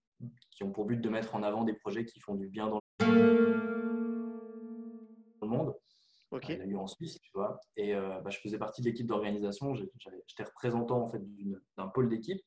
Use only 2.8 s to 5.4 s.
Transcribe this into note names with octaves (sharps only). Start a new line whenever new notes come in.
A3 A#3 A4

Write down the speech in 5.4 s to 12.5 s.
le monde. Ok. il y a eu en Suisse, tu vois. Et bah, je faisais partie de l'équipe d'organisation. J'étais représentant en fait d'un pôle d'équipe